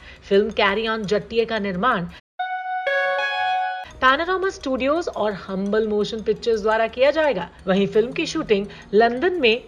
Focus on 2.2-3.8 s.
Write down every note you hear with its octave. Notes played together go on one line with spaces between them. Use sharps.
F#5
C#5
G#5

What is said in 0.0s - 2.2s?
फ़िल्म कैरी ऑन जट्टिए का निर्माण